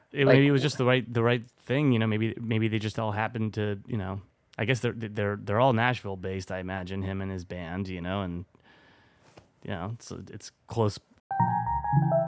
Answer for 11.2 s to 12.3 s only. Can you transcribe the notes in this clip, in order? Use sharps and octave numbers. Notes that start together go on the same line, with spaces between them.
G5
A#2 F3 A#5
G#5
C#2 A#5
G#5
C#3 E3
G5
E5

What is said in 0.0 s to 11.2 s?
It, Like, maybe it was just the right the right thing, you know. Maybe maybe they just all happened to, you know. I guess they're they're they're all Nashville based. I imagine him and his band, you know, and you know, it's it's close.